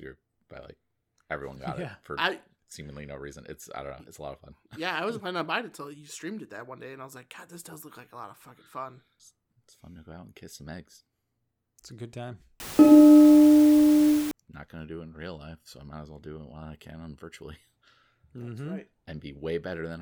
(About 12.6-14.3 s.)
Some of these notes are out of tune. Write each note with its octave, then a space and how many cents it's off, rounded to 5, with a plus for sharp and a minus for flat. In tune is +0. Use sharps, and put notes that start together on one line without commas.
D4 +40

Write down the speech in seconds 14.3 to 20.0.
Not gonna do it in real life, so I might as well do it while I can on virtually. That's Mhm. right. And be way better than